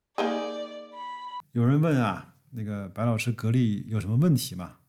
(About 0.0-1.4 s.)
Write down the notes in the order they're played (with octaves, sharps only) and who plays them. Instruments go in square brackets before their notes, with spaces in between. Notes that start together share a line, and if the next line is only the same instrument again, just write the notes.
[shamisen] A#3 D#4 G#4 [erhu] D5
[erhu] B5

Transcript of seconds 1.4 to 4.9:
有人问啊，那个白老师格力有什么问题吗？